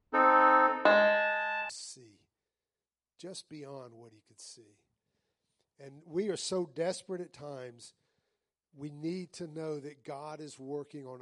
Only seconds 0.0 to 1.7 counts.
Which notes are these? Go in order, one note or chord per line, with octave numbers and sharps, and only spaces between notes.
C4 D#4 A4
G#3 A5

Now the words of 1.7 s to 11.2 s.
see, just beyond what he could see. And we are so desperate at times, we need to know that God is working on